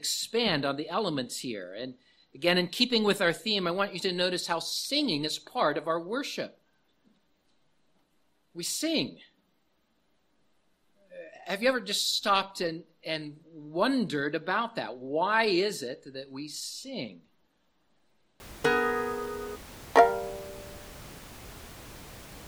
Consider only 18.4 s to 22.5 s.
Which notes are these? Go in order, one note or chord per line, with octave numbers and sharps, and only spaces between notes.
B3 G#4 A#4
G3 A#4 F5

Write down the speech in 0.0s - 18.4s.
expand on the elements here. And again, in keeping with our theme, I want you to notice how singing is part of our worship. we sing. Have you ever just stopped and, and wondered about that? Why is it that we sing?